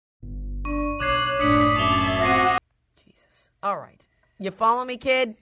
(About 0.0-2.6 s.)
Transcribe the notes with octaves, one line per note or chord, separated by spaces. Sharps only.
G1
D4 C#6
B1 C#5 D6 F#6 G#6 C7
F#1 A2 D4 D#6 B6 C#7 F#7
F#2 E5 A5 D6 F7 G7
C4 F#4 A#6 C7 D#7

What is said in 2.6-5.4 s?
Jesus. All right. You follow me, kid?